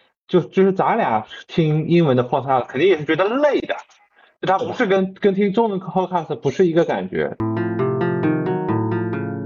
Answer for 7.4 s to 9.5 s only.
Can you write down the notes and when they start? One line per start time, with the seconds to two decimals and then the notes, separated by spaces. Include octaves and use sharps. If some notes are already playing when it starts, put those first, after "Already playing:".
Already playing: A2 A3 C4
7.57 F3
7.79 C3
8.01 F3
8.23 D#3
8.46 F#3
8.69 A2
8.91 F3
9.13 C#3